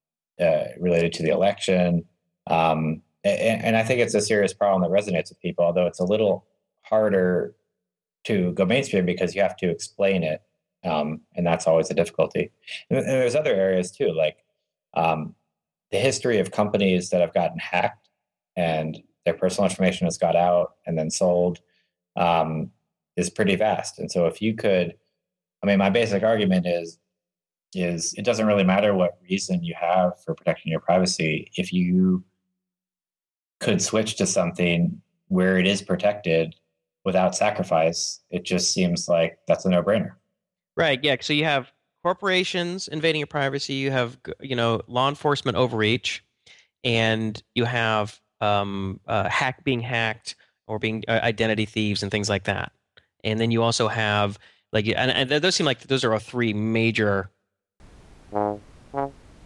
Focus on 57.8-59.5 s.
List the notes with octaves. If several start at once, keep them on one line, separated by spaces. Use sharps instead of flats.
G#2
C#3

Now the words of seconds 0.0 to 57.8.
uh, related to the election. Um, and, and I think it's a serious problem that resonates with people, although it's a little harder to go mainstream because you have to explain it. Um, and that's always a difficulty. And, and there's other areas too, like um, the history of companies that have gotten hacked and their personal information has got out and then sold. Is pretty vast. And so if you could, I mean, my basic argument is is it doesn't really matter what reason you have for protecting your privacy. If you could switch to something where it is protected without sacrifice it just seems like that's a no-brainer. Right yeah so you have corporations invading your privacy you have you know law enforcement overreach and you have um, uh, hack being hacked or being uh, identity thieves and things like that and then you also have like and, and those seem like those are all three major